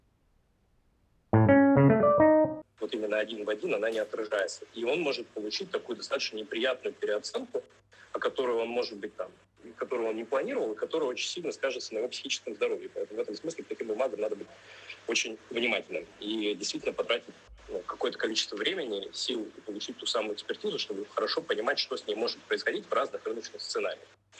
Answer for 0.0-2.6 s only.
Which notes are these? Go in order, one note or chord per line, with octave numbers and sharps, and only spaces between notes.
A2
C#4
C#3
A3
D5
D#4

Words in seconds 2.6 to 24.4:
вот именно один в один, она не отражается. И он может получить такую достаточно неприятную переоценку, о которой он может быть там которую он не планировал, и которая очень сильно скажется на его психическом здоровье. Поэтому в этом смысле таким бумагам надо быть очень внимательным и действительно потратить ну, какое-то количество времени, сил и получить ту самую экспертизу, чтобы хорошо понимать, что с ней может происходить в разных рыночных сценариях.